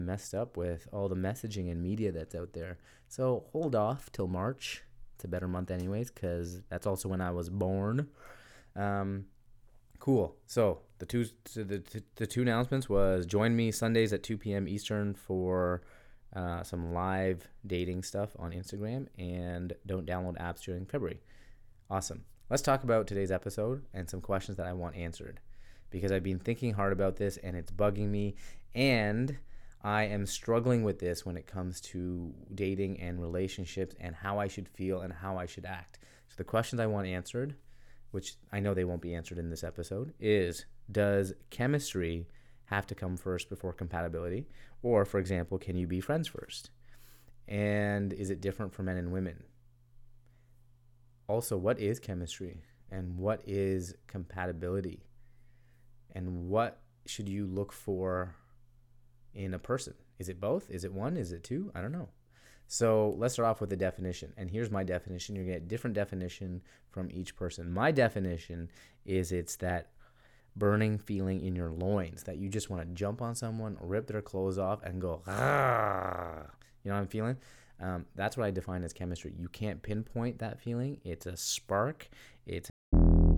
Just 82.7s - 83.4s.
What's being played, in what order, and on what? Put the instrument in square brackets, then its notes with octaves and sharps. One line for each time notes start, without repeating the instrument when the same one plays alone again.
[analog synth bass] E1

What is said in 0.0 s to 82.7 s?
messed up with all the messaging and media that's out there. So hold off till March. It's a better month, anyways, because that's also when I was born. Um, cool. So the two the, the two announcements was join me Sundays at 2 p.m. Eastern for uh, some live dating stuff on Instagram, and don't download apps during February. Awesome. Let's talk about today's episode and some questions that I want answered because I've been thinking hard about this and it's bugging me. And I am struggling with this when it comes to dating and relationships and how I should feel and how I should act. So, the questions I want answered, which I know they won't be answered in this episode, is Does chemistry have to come first before compatibility? Or, for example, can you be friends first? And is it different for men and women? Also, what is chemistry and what is compatibility? And what should you look for in a person? Is it both? Is it one? Is it two? I don't know. So let's start off with the definition. And here's my definition. You're going to get different definition from each person. My definition is it's that burning feeling in your loins that you just want to jump on someone, rip their clothes off, and go. You know what I'm feeling? Um, that's what I define as chemistry. You can't pinpoint that feeling. It's a spark. It's